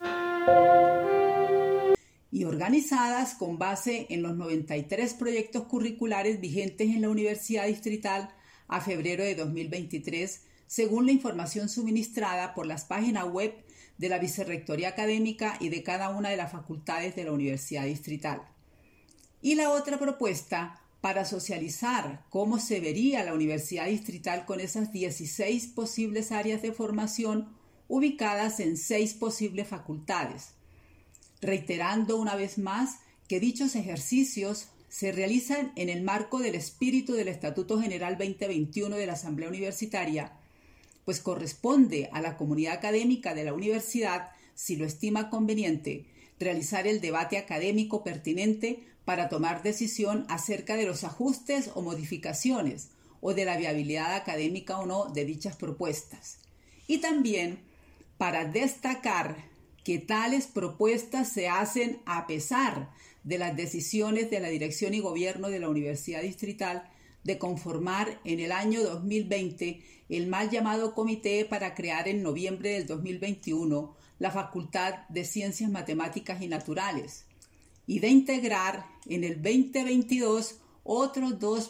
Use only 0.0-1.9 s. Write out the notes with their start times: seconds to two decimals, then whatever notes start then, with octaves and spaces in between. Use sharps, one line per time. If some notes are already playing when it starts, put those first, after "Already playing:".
Already playing: F4
0.47 C5 F5
1.04 G4
1.59 G4